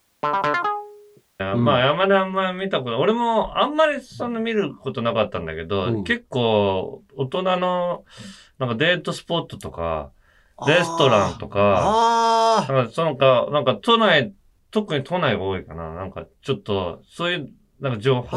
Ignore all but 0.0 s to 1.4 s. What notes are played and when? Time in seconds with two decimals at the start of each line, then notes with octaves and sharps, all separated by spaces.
0.23 D3
0.33 G3
0.44 D3
0.54 F4
0.64 G#4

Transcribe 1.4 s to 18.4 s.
ん。まあ、あんまりあんまり見たこと、俺もあんまりそんな見ることなかったんだけど、うん。結構、大人の、なんかデートスポットとか、レストランとか、あー。なんか、そのか、なんか都内、特に都内が多いかな。なんか、ちょっと、そういう、なんか情報。